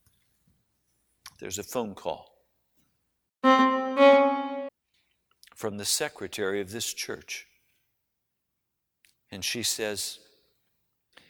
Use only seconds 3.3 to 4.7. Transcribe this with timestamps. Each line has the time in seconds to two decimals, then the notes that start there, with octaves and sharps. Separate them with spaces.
3.44 C4
3.98 C#4